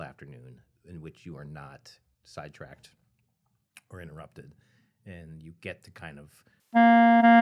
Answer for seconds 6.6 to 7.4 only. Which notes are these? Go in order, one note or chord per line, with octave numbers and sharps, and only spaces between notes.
A#3
A#3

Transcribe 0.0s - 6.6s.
afternoon, in which you are not sidetracked or interrupted. And you get to kind of